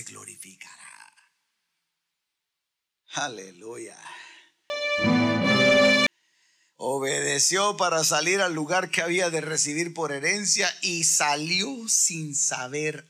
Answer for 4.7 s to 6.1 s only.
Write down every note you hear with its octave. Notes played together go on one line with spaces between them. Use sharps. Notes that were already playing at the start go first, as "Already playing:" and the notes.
Already playing: D5
A2 E3 B3
C3 G#3 C4 D5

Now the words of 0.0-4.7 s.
glorificará. Aleluya.